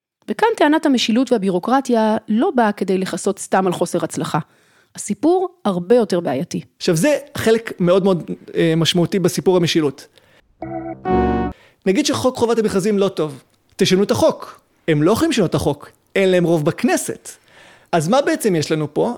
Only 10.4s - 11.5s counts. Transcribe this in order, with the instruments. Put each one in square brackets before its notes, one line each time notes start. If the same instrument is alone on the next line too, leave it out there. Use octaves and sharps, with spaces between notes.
[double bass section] C2 [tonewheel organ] E4 E5 F#5
[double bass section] C#2 F#3 [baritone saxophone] A#2 [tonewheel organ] C#4 D4 [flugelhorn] F#4